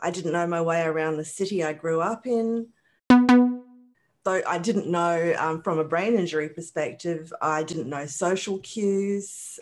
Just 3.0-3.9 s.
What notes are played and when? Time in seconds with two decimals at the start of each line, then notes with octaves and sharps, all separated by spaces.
3.10 B3
3.29 B3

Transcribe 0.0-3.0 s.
I didn't know my way around the city I grew up in.